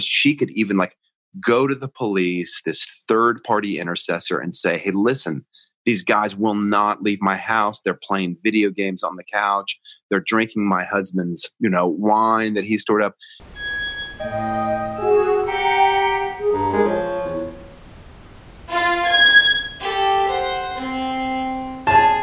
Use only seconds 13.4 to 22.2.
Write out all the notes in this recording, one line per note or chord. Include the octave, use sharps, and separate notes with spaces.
G#6
A2 D#5 G5
F#4 G#4 E6
G4 F#5 G5 A#5 C#7
G#4
G2 A#5
G#3 A#4
F3 C#5
E2
F4
G#6
G4 A4
C5 F#5
C4
G#4 A5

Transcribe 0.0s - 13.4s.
She could even like go to the police, this third party intercessor, and say, hey, listen, these guys will not leave my house. They're playing video games on the couch. They're drinking my husband's, you know, wine that he stored up.